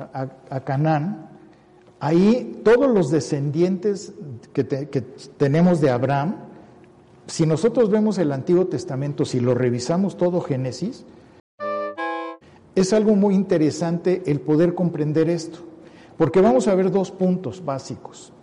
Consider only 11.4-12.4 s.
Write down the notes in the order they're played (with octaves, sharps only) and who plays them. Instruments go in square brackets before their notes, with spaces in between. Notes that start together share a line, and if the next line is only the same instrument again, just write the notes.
[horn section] G#2 D5
E4 B4 C5 G#5